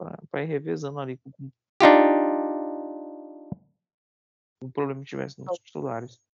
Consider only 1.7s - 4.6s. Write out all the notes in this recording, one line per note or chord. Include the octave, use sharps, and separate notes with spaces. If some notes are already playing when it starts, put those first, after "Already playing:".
D4 D#4 F4 G4